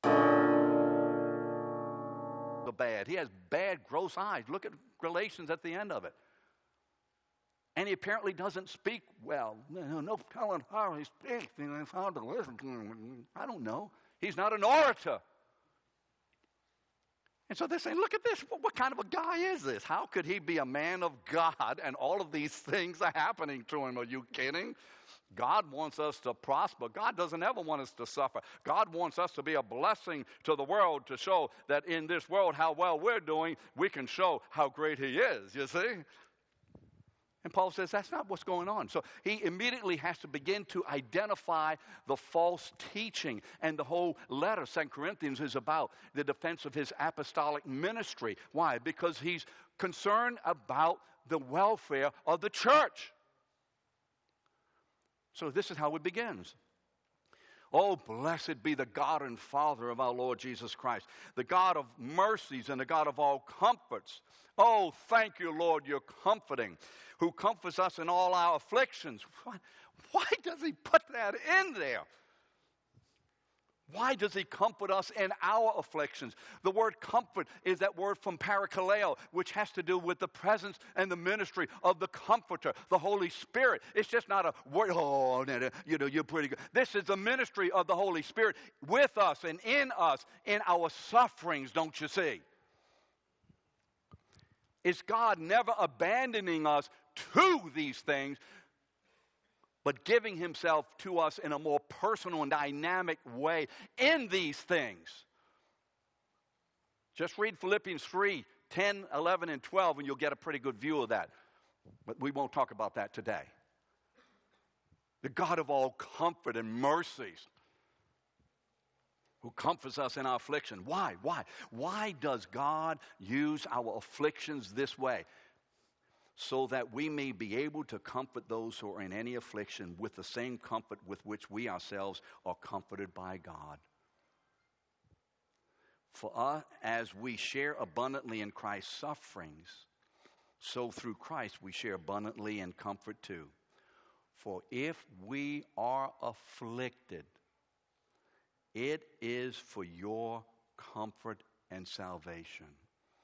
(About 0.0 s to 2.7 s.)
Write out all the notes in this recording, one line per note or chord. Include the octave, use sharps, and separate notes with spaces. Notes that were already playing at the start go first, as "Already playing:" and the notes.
A#2 D3 C#4 D#5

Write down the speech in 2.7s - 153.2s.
are bad. He has bad, gross eyes. Look at Galatians at the end of it. And he apparently doesn't speak well. No, no telling how he speaks. It's hard to listen to him. I don't know. He's not an orator. And so they're saying, look at this. What kind of a guy is this? How could he be a man of God and all of these things are happening to him? Are you kidding? God wants us to prosper. God doesn't ever want us to suffer. God wants us to be a blessing to the world to show that in this world, how well we're doing, we can show how great He is, you see? And Paul says that's not what's going on. So he immediately has to begin to identify the false teaching. And the whole letter, 2 Corinthians, is about the defense of his apostolic ministry. Why? Because he's concerned about the welfare of the church. So this is how it begins. Oh, blessed be the God and Father of our Lord Jesus Christ, the God of mercies and the God of all comforts. Oh, thank you, Lord, you're comforting, who comforts us in all our afflictions. Why, why does he put that in there? Why does he comfort us in our afflictions? The word comfort is that word from parakaleo, which has to do with the presence and the ministry of the comforter, the Holy Spirit. It's just not a word, oh, you know, you're pretty good. This is the ministry of the Holy Spirit with us and in us in our sufferings, don't you see? It's God never abandoning us to these things, but giving himself to us in a more personal and dynamic way in these things. Just read Philippians 3 10, 11, and 12, and you'll get a pretty good view of that. But we won't talk about that today. The God of all comfort and mercies, who comforts us in our affliction. Why? Why? Why does God use our afflictions this way? So that we may be able to comfort those who are in any affliction with the same comfort with which we ourselves are comforted by God. For us, as we share abundantly in Christ's sufferings, so through Christ we share abundantly in comfort too. For if we are afflicted, it is for your comfort and salvation.